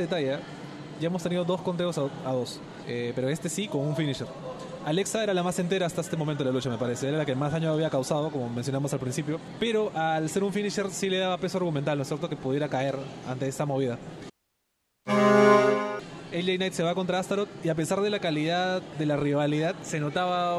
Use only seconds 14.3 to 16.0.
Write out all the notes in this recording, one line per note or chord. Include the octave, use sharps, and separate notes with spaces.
C3 G#3